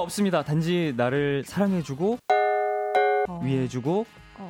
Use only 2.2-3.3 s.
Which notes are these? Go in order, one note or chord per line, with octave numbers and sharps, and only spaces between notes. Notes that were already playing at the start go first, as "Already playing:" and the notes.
G#4 D#5 F#5
G#4 C#5 F#5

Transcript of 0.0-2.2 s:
없습니다. 단지 나를 사랑해주고